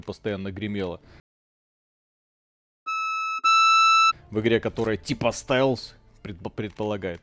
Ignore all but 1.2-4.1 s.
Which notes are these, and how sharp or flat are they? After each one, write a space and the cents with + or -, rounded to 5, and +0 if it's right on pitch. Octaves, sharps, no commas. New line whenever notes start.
E6 -20
E6 +5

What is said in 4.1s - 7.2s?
В игре, которая типа Styles предполагает.